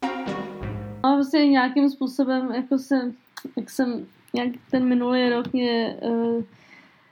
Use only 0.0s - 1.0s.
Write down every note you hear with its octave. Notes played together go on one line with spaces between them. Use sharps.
C4 F#4 F5 G5 A#5
D#3 G3 F#4
A#1 G#2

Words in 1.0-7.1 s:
a vlastně nějakým způsobem, jako se, jak jsem jak ten minulý rok mě uh,